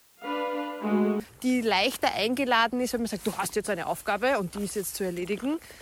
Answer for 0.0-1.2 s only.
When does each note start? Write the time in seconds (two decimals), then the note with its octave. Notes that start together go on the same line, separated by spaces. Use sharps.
0.22 D4 B4 F5
0.81 G#3 A3 F#4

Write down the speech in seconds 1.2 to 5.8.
die leichter eingeladen ist, wenn man sagt, du hast jetzt eine Aufgabe und die ist jetzt zu erledigen,